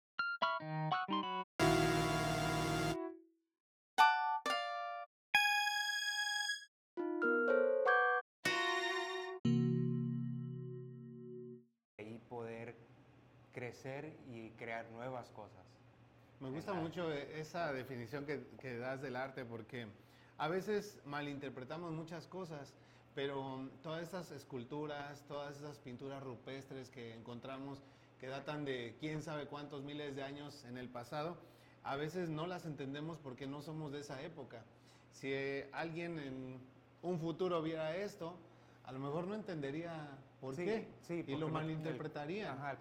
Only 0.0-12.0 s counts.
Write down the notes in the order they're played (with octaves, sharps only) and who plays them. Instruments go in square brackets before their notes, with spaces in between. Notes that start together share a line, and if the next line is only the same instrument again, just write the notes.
[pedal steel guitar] F6
E5 B5 C#6 F6
D#3 D#4
F#5 C#6 D#6 E6 F#6
G3 D#4 C6
F#3 F#4 B5
[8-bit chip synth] A#1 D#3 F5 [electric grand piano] E4 F#4
[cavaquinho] F#5 A5 D6
D5 F5
[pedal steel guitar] G#5 [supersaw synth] G#6
[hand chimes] D#4 F4
B3 A#4 F6
A4 C5 C#5
B4 F#5 C#6 D6 G6 G#6
[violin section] F4 A#5 A#6 [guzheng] F#4
[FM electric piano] C3 E3 A#3 F#4